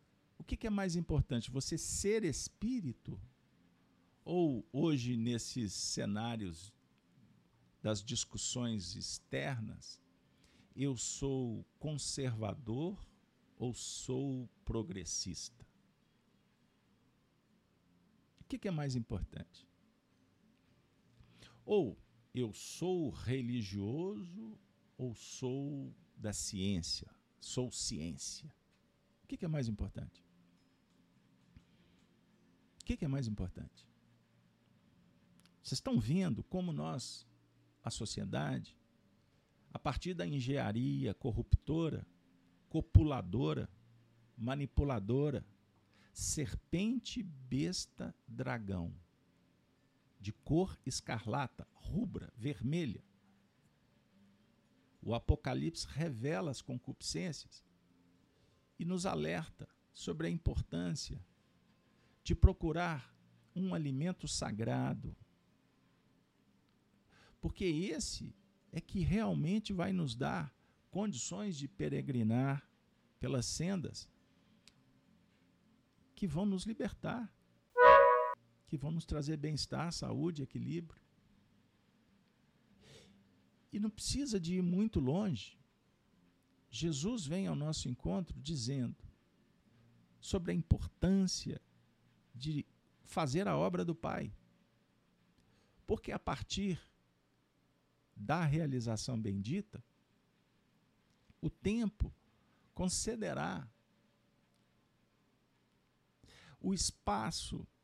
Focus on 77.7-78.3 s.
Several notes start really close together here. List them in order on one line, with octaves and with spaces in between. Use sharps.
B4 D#5 C#5